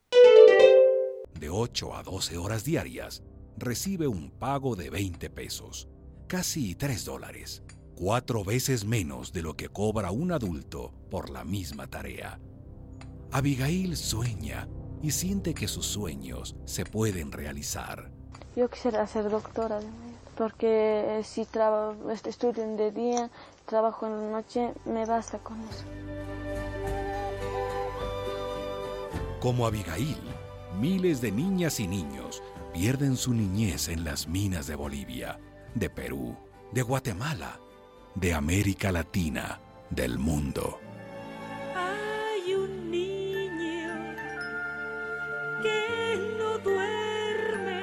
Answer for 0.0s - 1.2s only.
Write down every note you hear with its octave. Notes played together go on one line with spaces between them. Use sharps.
B4
A4
D5
G4
C5